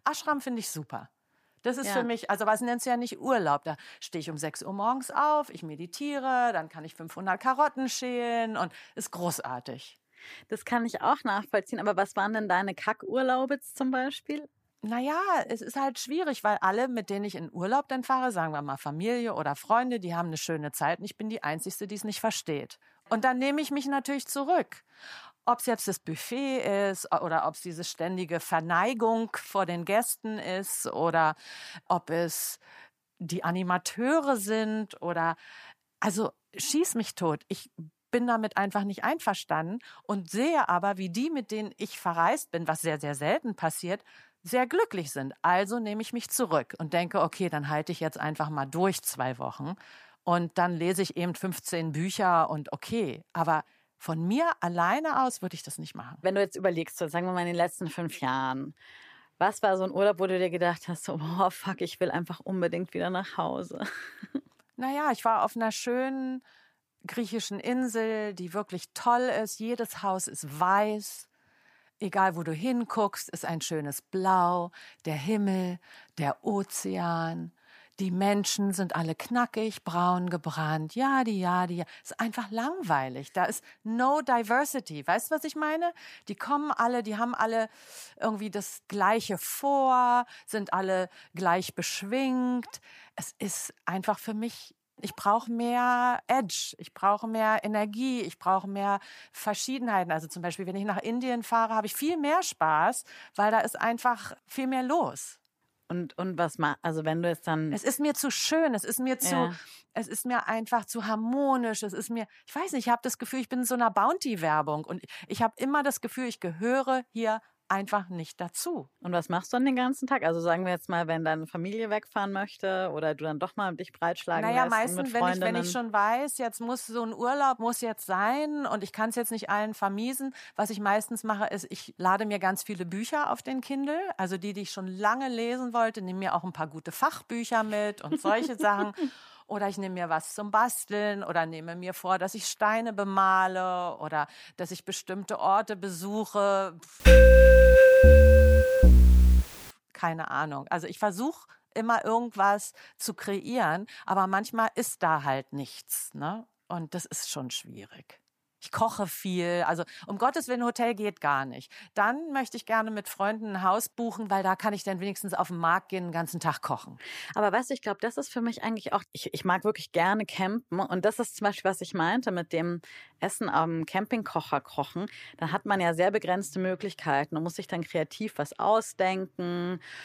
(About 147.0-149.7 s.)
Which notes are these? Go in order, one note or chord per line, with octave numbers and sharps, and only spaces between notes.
A#1 C5
D2
B1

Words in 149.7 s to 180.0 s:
Keine Ahnung. Also ich versuche immer irgendwas zu kreieren, aber manchmal ist da halt nichts, ne? Und das ist schon schwierig. Ich koche viel. Also um Gottes Willen, Hotel geht gar nicht. Dann möchte ich gerne mit Freunden ein Haus buchen, weil da kann ich dann wenigstens auf den Markt gehen, den ganzen Tag kochen. Aber weißt du, ich glaube, das ist für mich eigentlich auch, ich, ich mag wirklich gerne campen. Und das ist zum Beispiel, was ich meinte mit dem Essen am Campingkocher kochen. Da hat man ja sehr begrenzte Möglichkeiten und muss sich dann kreativ was ausdenken.